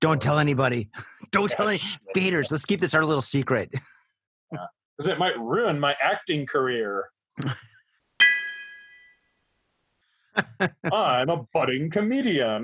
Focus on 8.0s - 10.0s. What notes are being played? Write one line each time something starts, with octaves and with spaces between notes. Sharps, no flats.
G#6 B6 D#7 G7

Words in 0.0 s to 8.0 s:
Don't tell anybody. Don't tell any faders. Let's keep this our little secret. because it might ruin my acting career.